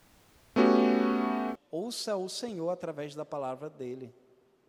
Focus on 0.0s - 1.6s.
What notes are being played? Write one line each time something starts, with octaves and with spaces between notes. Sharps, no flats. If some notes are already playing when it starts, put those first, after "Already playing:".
A3 B3 C#4 F#4 G4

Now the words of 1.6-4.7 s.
Ouça o Senhor através da palavra dele.